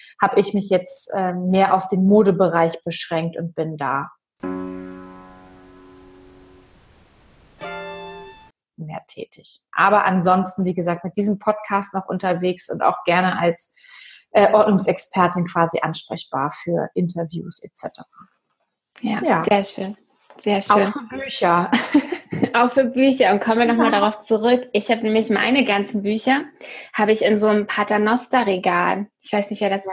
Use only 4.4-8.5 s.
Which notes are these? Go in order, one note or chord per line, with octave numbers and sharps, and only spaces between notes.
F#2 F#3
F3 G4 D5 F5 A5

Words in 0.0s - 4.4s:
habe ich mich jetzt ähm, mehr auf den Modebereich beschränkt und bin da